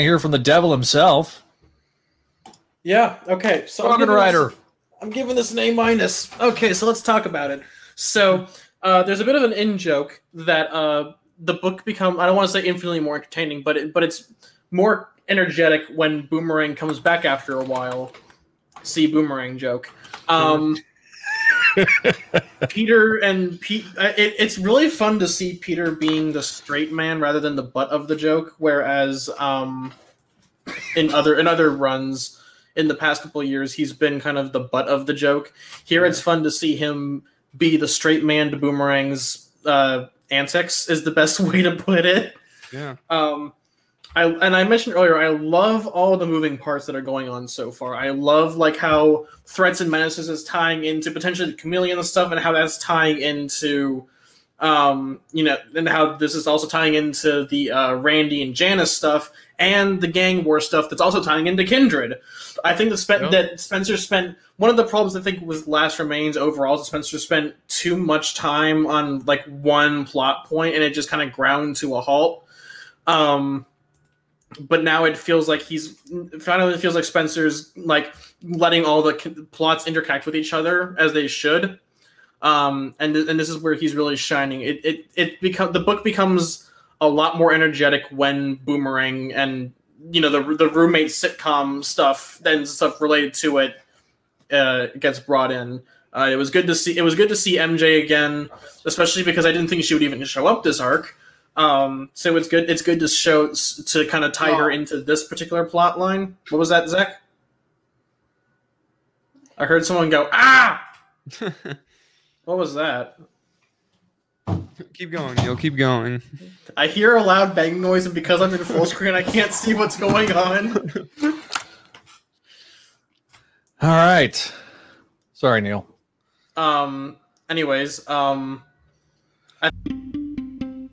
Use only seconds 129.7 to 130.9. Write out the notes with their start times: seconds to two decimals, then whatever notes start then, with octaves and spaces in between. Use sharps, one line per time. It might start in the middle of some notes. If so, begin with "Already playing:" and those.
Already playing: G1 F2
129.86 D4
129.90 C4
130.14 D4
130.38 C4
130.61 C4